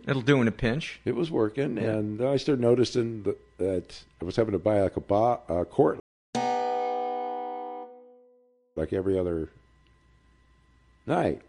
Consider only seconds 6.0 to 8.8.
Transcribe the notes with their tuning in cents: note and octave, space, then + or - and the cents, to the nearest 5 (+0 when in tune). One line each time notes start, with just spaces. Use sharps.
B3 +0 D#4 +0 G4 +30